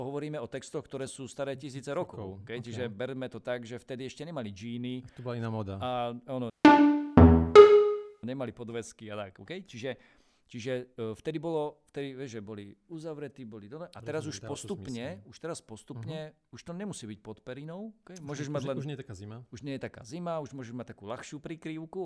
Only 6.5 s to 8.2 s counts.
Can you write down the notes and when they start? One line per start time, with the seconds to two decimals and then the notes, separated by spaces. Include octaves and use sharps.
6.65 D4
7.17 E2
7.55 G#4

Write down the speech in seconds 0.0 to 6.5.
hovoríme o textoch, ktoré sú staré tisíce rokov. Okay? Okay. Čiže berme to tak, že vtedy ešte nemali džíny. To bola iná moda. A ono,